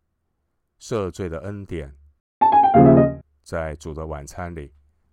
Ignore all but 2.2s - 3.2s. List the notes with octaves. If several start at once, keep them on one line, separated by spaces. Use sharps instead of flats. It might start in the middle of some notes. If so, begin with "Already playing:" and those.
A5
G#5
G5
D#2 C#3 F3 F5
E5
D#5